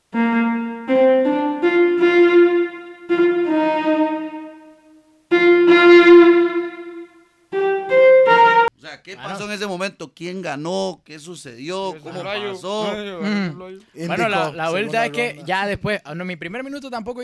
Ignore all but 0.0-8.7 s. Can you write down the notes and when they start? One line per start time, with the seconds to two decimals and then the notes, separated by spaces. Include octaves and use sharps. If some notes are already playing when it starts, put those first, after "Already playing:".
0.14 A#3
0.88 C4
1.25 D4
1.63 F4
2.00 F4
3.10 F4
3.47 D#4
5.31 F4
5.68 F4
7.53 G4
7.90 C5
8.27 A#4